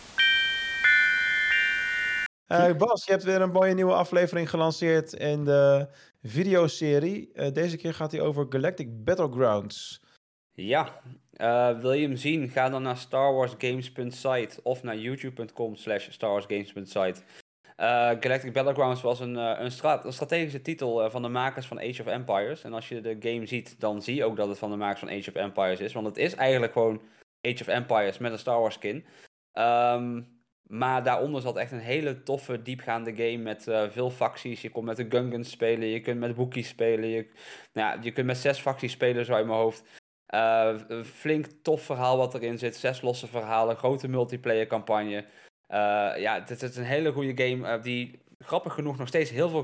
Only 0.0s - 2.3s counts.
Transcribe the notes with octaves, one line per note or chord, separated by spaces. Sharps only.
G6 A#6 D7 G7
F#6 A6 C7
G6 A#6 D7 F7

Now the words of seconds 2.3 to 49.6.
Eh, Bas, je hebt weer een mooie nieuwe aflevering gelanceerd in de videoserie. Eh, deze keer gaat hij over Galactic Battlegrounds. Ja, eh, wil je hem zien? Ga dan naar starwarsgames.site of naar youtube.com slash starwarsgames.site. Galactic Battlegrounds was een, een, stra- een strategische titel van de makers van Age of Empires. En als je de game ziet, dan zie je ook dat het van de makers van Age of Empires is. Want het is eigenlijk gewoon Age of Empires met een Star Wars skin. Ehm, maar daaronder zat echt een hele toffe, diepgaande game met veel facties. Je kon met de Gungans spelen, je kunt met Wookiees spelen. Je, nou ja, je kunt met zes facties spelen, zo uit mijn hoofd. Uh, flink tof verhaal wat erin zit. Zes losse verhalen, grote multiplayer campagne. Uh, ja, het is een hele goede game die grappig genoeg nog steeds heel veel